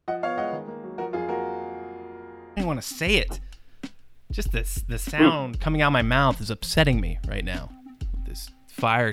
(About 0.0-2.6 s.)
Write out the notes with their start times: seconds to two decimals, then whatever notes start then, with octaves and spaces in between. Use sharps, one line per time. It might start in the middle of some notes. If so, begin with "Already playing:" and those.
0.08 F3 D#5 F#5
0.23 B3 C#5 F5
0.38 G#3 D#5 F#5
0.53 D#3
0.68 A#3
0.83 F#3
0.98 F3 F#4 A#4
1.13 F2 F4 G#4
1.29 A#3 F#4 A#4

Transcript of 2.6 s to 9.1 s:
even want to say it. Just this, the sound coming out of my mouth is upsetting me right now. This fire